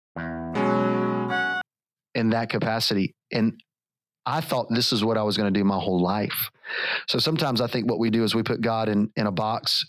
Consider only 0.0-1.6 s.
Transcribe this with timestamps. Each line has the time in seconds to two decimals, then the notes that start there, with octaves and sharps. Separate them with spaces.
0.16 E2
0.55 B2 F#3 G#3 C#4
1.30 C#4 F#5